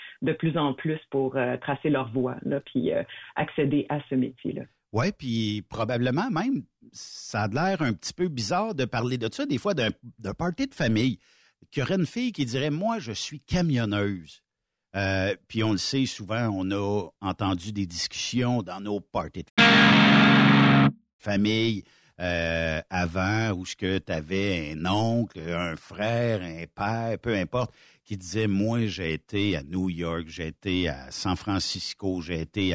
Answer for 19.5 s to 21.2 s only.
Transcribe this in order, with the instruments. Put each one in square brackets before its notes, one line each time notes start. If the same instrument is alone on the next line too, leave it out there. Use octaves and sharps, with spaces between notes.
[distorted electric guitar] C#2 A#3